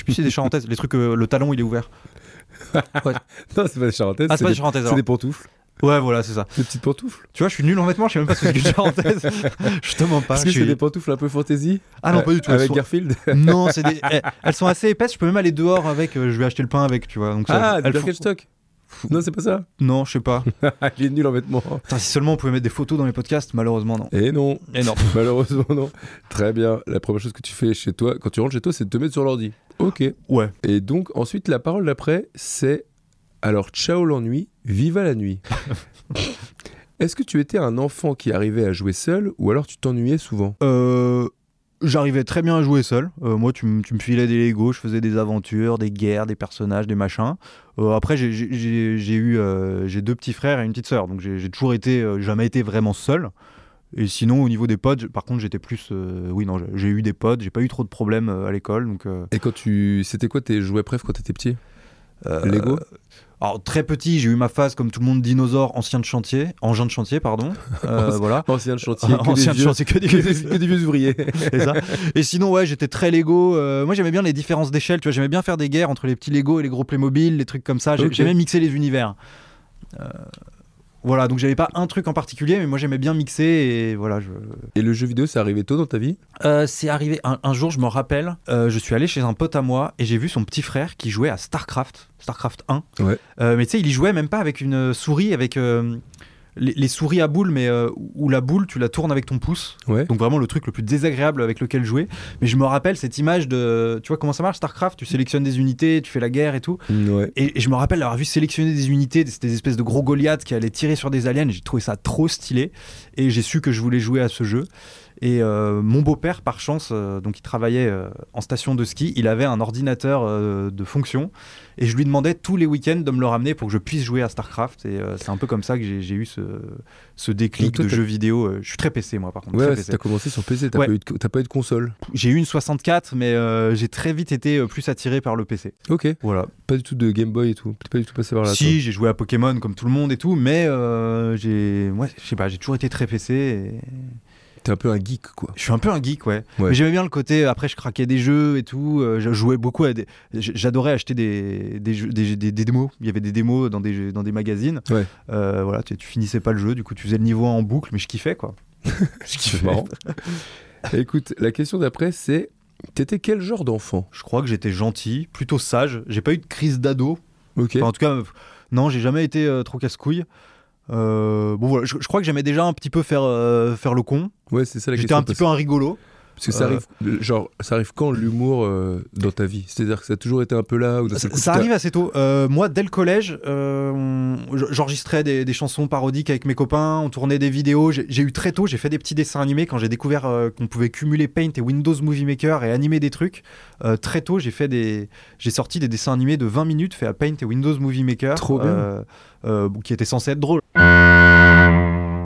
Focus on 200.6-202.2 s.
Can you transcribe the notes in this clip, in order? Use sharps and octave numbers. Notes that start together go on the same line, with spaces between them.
F2 F#6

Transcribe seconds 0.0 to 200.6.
c'est des charentaises, les trucs euh, le talon il est ouvert. Non, c'est pas des charentaises. Ah, c'est des pantoufles. Ouais, voilà, c'est ça. Des petites pantoufles. Tu vois, je suis nul en vêtements, je sais même pas ce que c'est qu'une charentaise. je te mens pas. Est-ce que c'est des pantoufles un peu fantaisie Ah non, pas du tout. Avec elles sont- Garfield Non, c'est des... eh, elles sont assez épaisses, je peux même aller dehors avec, euh, je vais acheter le pain avec, tu vois. Donc ça, Ah, elles font- Birkenstock Non, c'est pas ça Non, je sais pas. Il est nul en vêtements. Putain, si seulement on pouvait mettre des photos dans les podcasts, malheureusement non. Et non. Et non. Malheureusement, non. Très bien. La première chose que tu fais chez toi, quand tu rentres chez toi, c'est de te mettre sur l'ordi. Ok. Ouais. Et donc, ensuite, la parole d'après, c'est alors, ciao l'ennui, viva la nuit. Est-ce que tu étais un enfant qui arrivait à jouer seul ou alors tu t'ennuyais souvent? Euh, J'arrivais très bien à jouer seul. Euh, moi, tu, me filais des Lego, je faisais des aventures, des guerres, des personnages, des machins. Euh, après, j'ai- eu euh, j'ai deux petits frères et une petite sœur, donc j'ai toujours été, jamais été vraiment seul. Et sinon, au niveau des potes, par contre, j'étais plus. oui, non, j'ai- j'ai eu des potes, j'ai pas eu trop de problèmes à l'école, donc. Et quand tu. C'était quoi tes jouets préf quand t'étais petit? Lego Alors très petit, j'ai eu ma phase comme tout le monde dinosaure, ancien de chantier, engin de chantier, pardon. Euh, voilà. Ancien de chantier, que Ancien des de vieux, chantier que des que des- que des vieux ouvriers. Ça. Et sinon, ouais, j'étais très Lego. Euh, moi, j'aimais bien les différences d'échelle. Tu vois, j'aimais bien faire des guerres entre les petits Lego et les gros Playmobil, les trucs comme ça. J'aimais mixer les univers. Euh, voilà, donc j'avais pas un truc en particulier, mais moi j'aimais bien mixer et voilà. Je... Et le jeu vidéo, c'est arrivé tôt dans ta vie? Euh, c'est arrivé un, un jour, je me rappelle, euh, je suis allé chez un pote à moi et j'ai vu son petit frère qui jouait à StarCraft, StarCraft 1. Ouais. Euh, mais tu sais, il y jouait même pas avec une souris, avec les, les souris à boule, mais euh, où la boule, tu la tournes avec ton pouce. Ouais. Donc vraiment le truc le plus désagréable avec lequel jouer. Mais je me rappelle cette image de, tu vois comment ça marche StarCraft, tu sélectionnes des unités, tu fais la guerre et tout. Ouais. Et, et je me rappelle avoir vu sélectionner des unités, c'était des espèces de gros Goliaths qui allaient tirer sur des aliens. J'ai trouvé ça trop stylé et j'ai su que je voulais jouer à ce jeu. Et euh, mon beau-père, par chance, euh, donc il travaillait euh, en station de ski, il avait un ordinateur de fonction et je lui demandais tous les week-ends de me le ramener pour que je puisse jouer à StarCraft. Et c'est un peu comme ça que j'ai eu ce, ce déclic toi, de jeux vidéo. Je suis très PC, moi, par contre. Ouais, t'as commencé sur PC, t'as Ouais. pas, eu de- t'as pas eu de console. J'ai eu une 64, mais j'ai très vite été plus attiré par le PC. Ok. Voilà. Pas du tout de Game Boy et tout. T'es pas du tout passé par là. si, j'ai joué à Pokémon comme tout le monde et tout, mais j'ai, ouais, je sais pas, j'ai toujours été très PC. Et... T'es un peu un geek, quoi. Je suis un peu un geek, ouais. Ouais. Mais j'aimais bien le côté. Après, je craquais des jeux et tout. euh, je jouais beaucoup à des. j- J'adorais acheter des des, jeux- des, des- des démos. Il y avait des démos dans des dans des magazines. Ouais. Euh, voilà, tu, tu finissais pas le jeu, du coup, tu faisais le niveau en boucle, mais je kiffais quoi. je kiffais. marrant. Écoute, la question d'après, c'est T'étais quel genre d'enfant? Je crois que j'étais gentil, plutôt sage. J'ai pas eu de crise d'ado. Ok. Enfin, en tout cas, euh, non, j'ai jamais été euh, trop casse-couille. Euh, bon voilà, je, je crois que j'aimais déjà un petit peu faire, euh, faire le con. Ouais, c'est ça la J'étais un petit peu un rigolo. Parce que ça Euh, arrive, euh, genre, ça arrive quand l'humour euh, dans ta vie? C'est-à-dire que ça a toujours été un peu là ou Ça, coup, ça arrive assez tôt. Euh, moi, dès le collège, j'enregistrais des, des chansons parodiques avec mes copains, on tournait des vidéos. J'ai eu très tôt, j'ai fait des petits dessins animés quand j'ai découvert qu'on pouvait cumuler Paint et Windows Movie Maker et animer des trucs. Très tôt, j'ai fait des, j'ai sorti des dessins animés de 20 minutes faits à Paint et Windows Movie Maker, Trop bien. qui étaient censés être drôles.